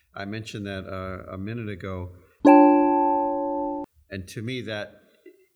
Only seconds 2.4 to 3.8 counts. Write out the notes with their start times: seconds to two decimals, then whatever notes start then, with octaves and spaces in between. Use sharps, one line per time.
2.45 D4 F4 C#5 G5 A5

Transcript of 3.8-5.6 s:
and to me that